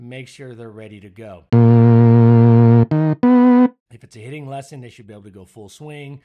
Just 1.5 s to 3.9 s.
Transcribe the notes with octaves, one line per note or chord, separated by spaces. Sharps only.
A#2
D#3
B3